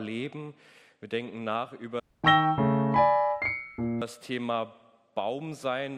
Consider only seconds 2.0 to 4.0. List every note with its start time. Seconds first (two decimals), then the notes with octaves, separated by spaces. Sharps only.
2.24 D#3 G5 C#6 E6 A#6 G7
2.58 C#3 A3
2.94 D5 G#5 B5
3.42 C7 C#7
3.78 A#2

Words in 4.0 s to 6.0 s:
das Thema Baum sein